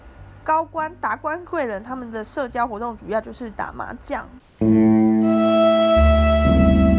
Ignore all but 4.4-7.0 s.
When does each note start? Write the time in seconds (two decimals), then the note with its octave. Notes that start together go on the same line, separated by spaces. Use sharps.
4.61 A2
5.27 E5
5.96 D2
6.45 F#1 C2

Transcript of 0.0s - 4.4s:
高官、达官贵人，他们的社交活动主要就是打麻将。